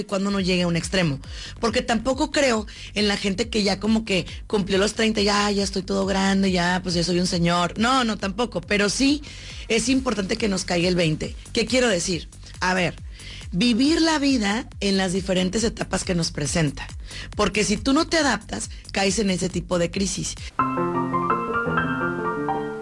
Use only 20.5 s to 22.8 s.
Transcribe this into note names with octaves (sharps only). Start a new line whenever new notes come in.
C3 C6 E6
F3
C3 A#5 D6
F3 C6
D6
A#3 C6 E6
A#3
D6 F6
E2 F6
E6 G6
C3
F3 D6 F6
A3
A#5 D6
D3
G5 A#5
A3